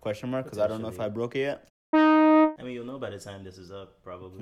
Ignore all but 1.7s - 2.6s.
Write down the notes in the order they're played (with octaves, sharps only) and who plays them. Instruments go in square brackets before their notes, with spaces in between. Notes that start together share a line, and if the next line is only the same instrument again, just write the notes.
[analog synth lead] D#4